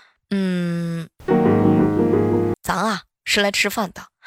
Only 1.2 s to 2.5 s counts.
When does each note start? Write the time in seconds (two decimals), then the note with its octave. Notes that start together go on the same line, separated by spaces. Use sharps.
1.28 D#3 F#3 A#3 F#4
1.45 G#2
1.62 D#3 F#3 A#3
1.79 G#2
1.96 F3 A#3
2.13 G#2 G#4
2.30 F3 A#3